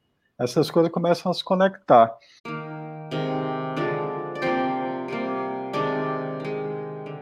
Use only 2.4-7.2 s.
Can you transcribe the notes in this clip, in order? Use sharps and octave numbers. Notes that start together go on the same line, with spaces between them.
D#3 A#3
C3 D#3 G#3
D3 F3 G#3 D4 D5
D5
C3 F3 A#3 C4 C5
C3 G3 A#3
C3 D#3 G#3 D4 D5
D#3 G#3
D3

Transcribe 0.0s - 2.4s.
Essas coisas começam a se conectar.